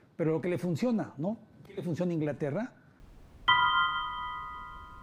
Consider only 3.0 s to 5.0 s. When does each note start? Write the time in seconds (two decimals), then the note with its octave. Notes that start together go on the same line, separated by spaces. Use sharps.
3.48 B5 C6 D#6 F6 B6 G7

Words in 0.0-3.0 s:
Pero lo que le funciona, ¿no? ¿Qué le funciona a Inglaterra?